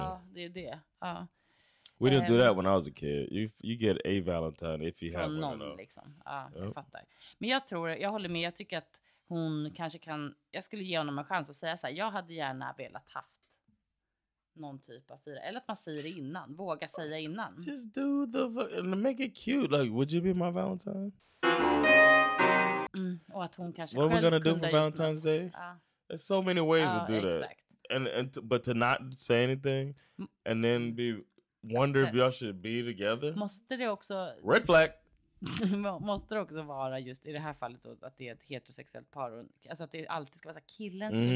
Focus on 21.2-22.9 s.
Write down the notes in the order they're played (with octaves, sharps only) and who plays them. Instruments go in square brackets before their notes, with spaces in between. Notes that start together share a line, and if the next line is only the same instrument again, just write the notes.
[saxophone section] E3 F3 C4 F4 F#4
D2
C#3 C4 D#5
C3 D#3 F#3 D#4